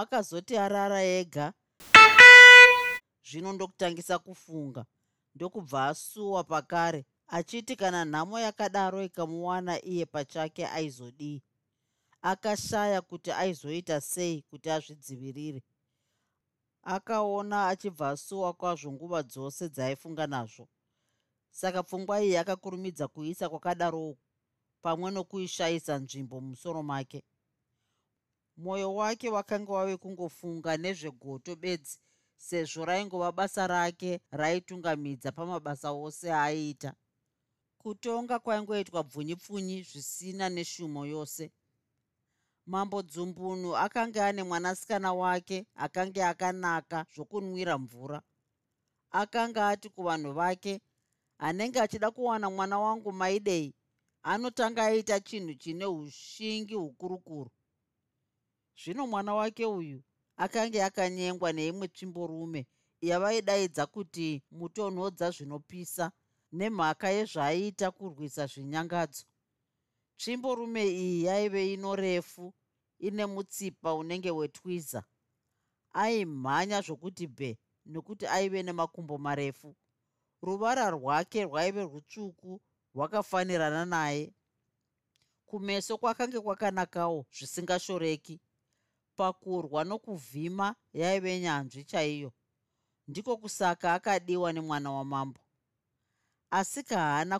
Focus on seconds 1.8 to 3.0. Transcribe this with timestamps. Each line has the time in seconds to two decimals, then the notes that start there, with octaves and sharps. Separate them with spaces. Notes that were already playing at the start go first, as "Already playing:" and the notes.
1.96 A4
2.20 B4